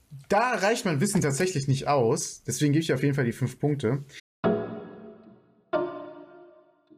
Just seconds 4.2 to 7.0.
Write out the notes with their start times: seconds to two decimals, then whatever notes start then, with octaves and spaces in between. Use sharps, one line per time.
4.44 A1 G2 F#3 E4 G#4
5.73 D4 D#4 F4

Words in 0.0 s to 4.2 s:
da reicht mein Wissen tatsächlich nicht aus. Deswegen gebe ich auf jeden Fall die fünf Punkte.